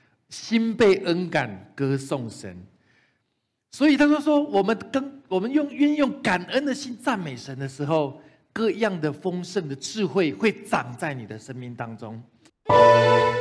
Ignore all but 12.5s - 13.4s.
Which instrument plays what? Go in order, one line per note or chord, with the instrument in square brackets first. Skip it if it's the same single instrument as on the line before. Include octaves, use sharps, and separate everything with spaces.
[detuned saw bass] A#2 [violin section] A4 B4 [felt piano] D5 B5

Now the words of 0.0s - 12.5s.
心被恩感歌颂神。所以他说：“说我们跟我们用运用感恩的心赞美神的时候，各样的丰盛的智慧会长在你的生命当中。”